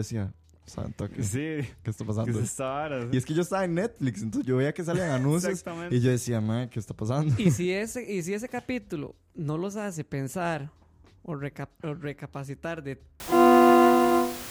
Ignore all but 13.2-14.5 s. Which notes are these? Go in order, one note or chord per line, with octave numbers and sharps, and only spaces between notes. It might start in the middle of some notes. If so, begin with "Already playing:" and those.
B3 F4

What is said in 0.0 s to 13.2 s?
decía, santo, ¿qué, Sí. qué está ¿Qué pasando? Y es que yo estaba en Netflix, entonces yo veía que salían anuncios y yo decía, mae, ¿qué está pasando? Y si ese, y si ese capítulo no los hace pensar o, reca- o recapacitar de